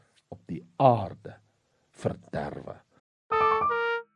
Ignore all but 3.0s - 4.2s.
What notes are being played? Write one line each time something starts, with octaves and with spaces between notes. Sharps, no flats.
A4 D#6
D6
C#6
D6
A#4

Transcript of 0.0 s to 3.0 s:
op die aarde verderwe.